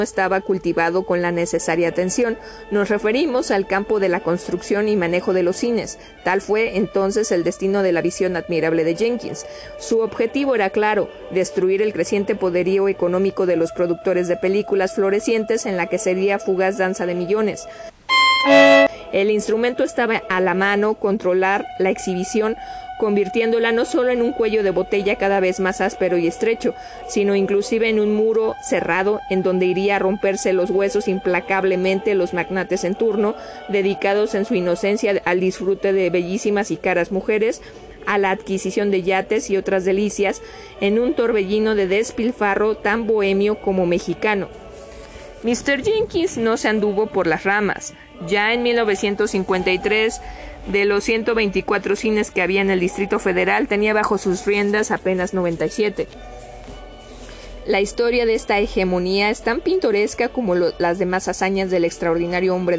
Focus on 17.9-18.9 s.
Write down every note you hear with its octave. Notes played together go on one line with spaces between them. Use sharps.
C6
C#4 E5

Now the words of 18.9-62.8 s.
El instrumento estaba a la mano, controlar la exhibición, convirtiéndola no solo en un cuello de botella cada vez más áspero y estrecho, sino inclusive en un muro cerrado en donde iría a romperse los huesos implacablemente los magnates en turno, dedicados en su inocencia al disfrute de bellísimas y caras mujeres, a la adquisición de yates y otras delicias, en un torbellino de despilfarro tan bohemio como mexicano. Mr. Jenkins no se anduvo por las ramas. Ya en 1953 de los 124 cines que había en el Distrito Federal, tenía bajo sus riendas apenas 97. La historia de esta hegemonía es tan pintoresca como las demás hazañas del extraordinario hombre